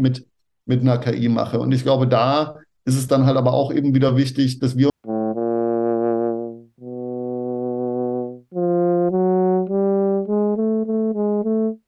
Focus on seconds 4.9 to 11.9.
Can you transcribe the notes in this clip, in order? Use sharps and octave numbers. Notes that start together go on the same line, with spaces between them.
A2
A#2
B2
F3
F#3
G3
G#3
A3
A3
G#3
A3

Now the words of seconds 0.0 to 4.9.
mit, mit einer KI mache. Und ich glaube, da ist es dann halt aber auch eben wieder wichtig, dass wir